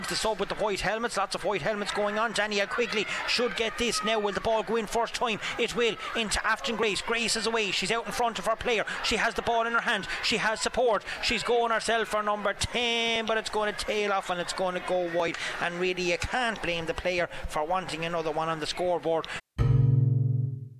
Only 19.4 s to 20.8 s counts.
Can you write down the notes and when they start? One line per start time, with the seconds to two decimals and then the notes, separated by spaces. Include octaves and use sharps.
19.58 A#2 C#3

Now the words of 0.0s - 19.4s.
The sub with the white helmets. Lots of white helmets going on. Danielle Quigley should get this now. Will the ball go in first time? It will into Afton Grace. Grace is away. She's out in front of her player. She has the ball in her hand. She has support. She's going herself for number 10, but it's going to tail off and it's going to go wide. And really, you can't blame the player for wanting another one on the scoreboard.